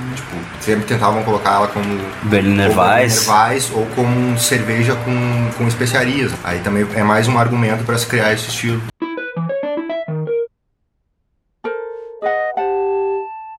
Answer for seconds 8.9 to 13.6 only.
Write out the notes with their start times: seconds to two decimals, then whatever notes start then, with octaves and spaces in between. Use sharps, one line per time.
9.02 E4
9.17 B4
9.37 E3
9.49 C#5
9.63 D4
9.77 E4
9.90 E5
10.08 D#3
10.27 A#4
11.64 A4 A#4 C5
12.22 G#4 B4 D#5 F#5
12.57 G4 C5 F#5 A5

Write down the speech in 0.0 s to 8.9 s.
Tipo, sempre tentavam colocar ela como Berliner ou como Weiss. Ou como cerveja com, com especiarias. Aí também é mais um argumento para se criar esse estilo.